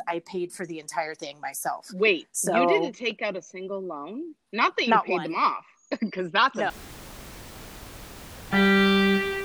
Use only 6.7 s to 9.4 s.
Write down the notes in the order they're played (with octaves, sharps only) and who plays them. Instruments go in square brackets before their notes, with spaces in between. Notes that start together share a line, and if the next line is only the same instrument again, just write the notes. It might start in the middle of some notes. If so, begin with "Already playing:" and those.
[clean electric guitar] G3 [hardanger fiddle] G4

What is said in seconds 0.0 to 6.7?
I paid for the entire thing myself. Wait, So- you didn't take out a single loan? Not that you Not paid one. them off, because that's No.